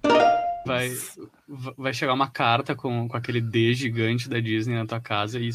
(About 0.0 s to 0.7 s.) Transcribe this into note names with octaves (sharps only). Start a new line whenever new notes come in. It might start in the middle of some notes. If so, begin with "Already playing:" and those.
D4
A#4
D#5
F5